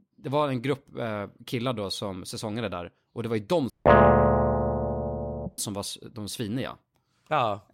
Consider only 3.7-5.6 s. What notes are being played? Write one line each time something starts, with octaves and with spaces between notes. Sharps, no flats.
D2 A#2 G#3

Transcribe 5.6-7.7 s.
som var de sviniga. Ja.